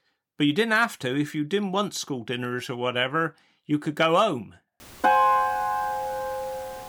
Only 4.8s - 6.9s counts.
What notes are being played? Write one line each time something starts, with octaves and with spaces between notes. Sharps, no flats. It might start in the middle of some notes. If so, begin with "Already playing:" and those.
C5 F#5 G#5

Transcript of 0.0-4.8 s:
But you didn't have to. If you didn't want school dinners or whatever, you could go home.